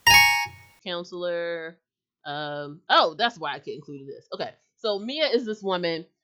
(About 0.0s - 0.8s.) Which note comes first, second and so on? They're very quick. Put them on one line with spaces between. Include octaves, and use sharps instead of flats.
A#5 G#5 C#6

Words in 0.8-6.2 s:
counselor. Um, oh, that's why I could include this. Okay, so Mia is this woman